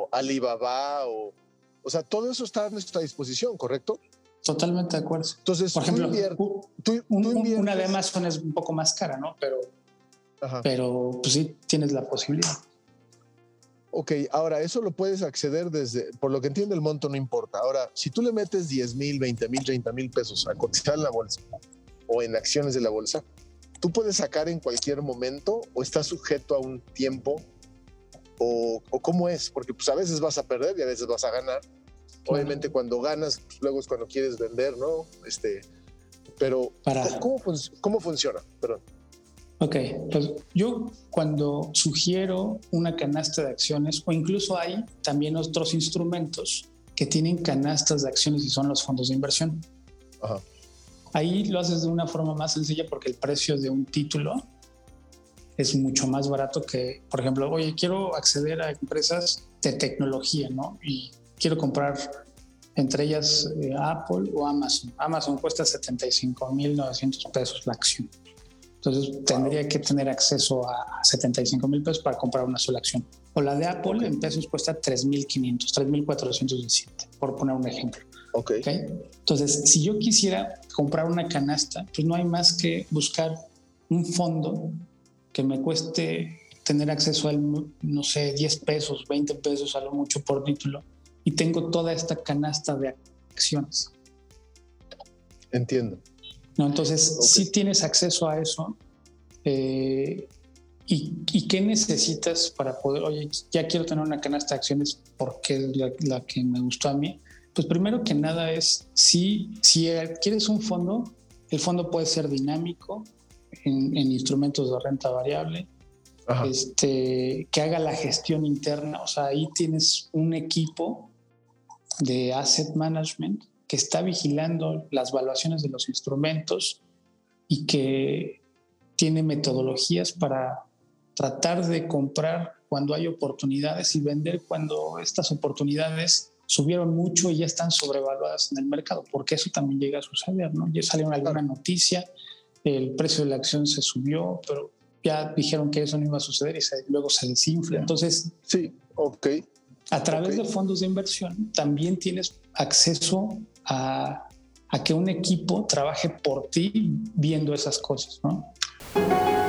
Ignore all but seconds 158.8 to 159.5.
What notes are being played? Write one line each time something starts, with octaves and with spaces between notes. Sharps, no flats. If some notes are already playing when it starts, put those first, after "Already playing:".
G#1 F#2 E3 G#4 G#5
F#4 F#5
G#4 G#5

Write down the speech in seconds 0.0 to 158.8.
Alibaba o, o sea, todo eso está a nuestra disposición, ¿correcto? Totalmente de acuerdo. Entonces, por ejemplo, una de Amazon es un poco más cara, ¿no? Pero, pero pues sí tienes la posibilidad. Ok, ahora eso lo puedes acceder desde, por lo que entiendo el monto no importa. Ahora, si tú le metes 10 mil, 20 mil, 30 mil pesos a cotizar en la bolsa o en acciones de la bolsa, tú puedes sacar en cualquier momento o estás sujeto a un tiempo o, o cómo es, porque pues a veces vas a perder y a veces vas a ganar Obviamente cuando ganas, pues, luego es cuando quieres vender, ¿no? Este, pero ¿cómo, ¿cómo, funciona? Perdón. Ok, pues yo cuando sugiero una canasta de acciones, o incluso hay también otros instrumentos que tienen canastas de acciones y son los fondos de inversión. Ajá. Ahí lo haces de una forma más sencilla porque el precio de un título es mucho más barato que, por ejemplo, oye, quiero acceder a empresas de tecnología, ¿no? Y quiero comprar entre ellas eh, Apple o Amazon. Amazon cuesta 75.900 pesos la acción. Entonces tendría que tener acceso a 75 mil pesos para comprar una sola acción. O la de Apple en pesos cuesta 3.500, 3.417, por poner un ejemplo. Okay. ok. Entonces, si yo quisiera comprar una canasta, pues no hay más que buscar un fondo que me cueste tener acceso a, no sé, 10 pesos, 20 pesos a lo mucho por título y tengo toda esta canasta de acciones. Entiendo. ¿No? Entonces, si tienes acceso a eso. Eh, y, qué necesitas para poder, oye, ya quiero tener una canasta de acciones porque es la, que me gustó a mí? Pues primero que nada es, si, si quieres un fondo, el fondo puede ser dinámico en, en instrumentos de renta variable, este, que haga la gestión interna, o sea, ahí tienes un equipo de asset management que está vigilando las valuaciones de los instrumentos y que tiene metodologías para tratar de comprar cuando hay oportunidades y vender cuando estas oportunidades subieron mucho y ya están sobrevaluadas en el mercado, porque eso también llega a suceder, ¿no? Ya salió alguna noticia, el precio de la acción se subió, pero ya dijeron que eso no iba a suceder y luego se desinfla. Entonces, sí, ok. A través de fondos de inversión también tienes acceso a, a, que un equipo trabaje por ti viendo esas cosas, ¿no?